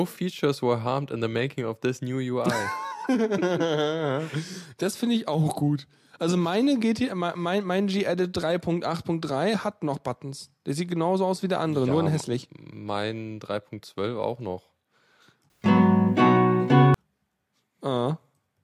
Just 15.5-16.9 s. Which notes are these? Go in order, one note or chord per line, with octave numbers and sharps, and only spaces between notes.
G#2 F#3 B3
B2 F#3 B3 D#4 F#4
C#3 B3 F#4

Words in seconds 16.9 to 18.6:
Ah.